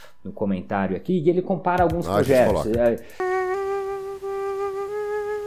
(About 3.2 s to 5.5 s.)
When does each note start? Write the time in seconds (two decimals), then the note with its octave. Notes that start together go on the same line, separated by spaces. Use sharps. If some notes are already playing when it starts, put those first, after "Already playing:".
Already playing: F#4
3.54 G4
4.21 G4
4.88 G#4